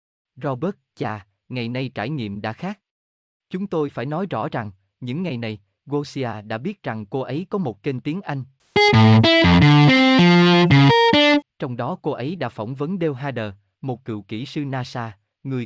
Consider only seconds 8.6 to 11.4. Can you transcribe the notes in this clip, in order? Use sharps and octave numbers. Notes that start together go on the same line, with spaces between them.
G#4
A2
E4
F2
D3
C4
F3
C#3
A#4
D4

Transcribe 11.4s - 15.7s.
trong đó cô ấy đã phỏng vấn Dale Hader, một cựu kỹ sư NASA, người